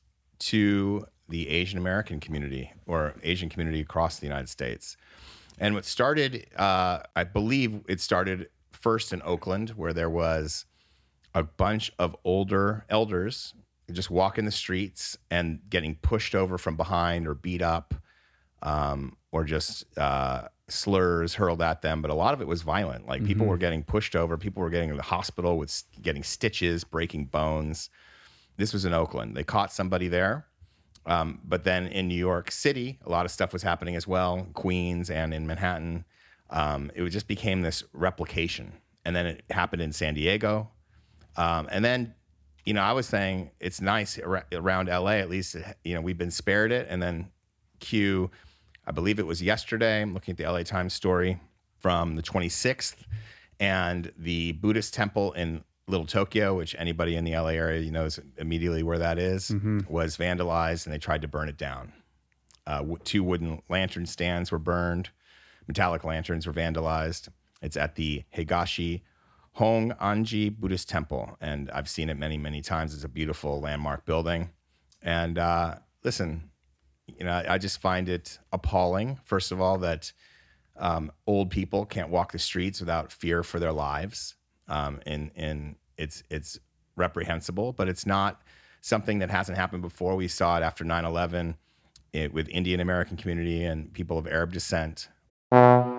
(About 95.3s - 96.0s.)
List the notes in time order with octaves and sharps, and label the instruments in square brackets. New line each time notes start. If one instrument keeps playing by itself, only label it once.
[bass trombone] B2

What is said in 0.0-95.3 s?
to the Asian American community or Asian community across the United States. And what started, uh, I believe it started first in Oakland, where there was a bunch of older elders just walking the streets and getting pushed over from behind or beat up um, or just uh, slurs hurled at them. But a lot of it was violent. Like people were getting pushed over, people were getting to the hospital with getting stitches, breaking bones. This was in Oakland. They caught somebody there. Um, but then in New York City, a lot of stuff was happening as well, Queens and in Manhattan. Um, it just became this replication. And then it happened in San Diego. Um, and then, you know, I was saying it's nice ar- around LA, at least, you know, we've been spared it. And then Q, I believe it was yesterday, I'm looking at the LA Times story from the 26th, and the Buddhist temple in Little Tokyo, which anybody in the LA area knows immediately where that is, was vandalized and they tried to burn it down. Uh, two wooden lantern stands were burned, metallic lanterns were vandalized. It's at the Higashi Honganji Buddhist Temple, and I've seen it many, many times. It's a beautiful landmark building. And uh, listen, you know, I just find it appalling. First of all, that um, old people can't walk the streets without fear for their lives. Um, and and it's it's reprehensible, but it's not something that hasn't happened before. We saw it after 9/11 with Indian American community and people of Arab descent.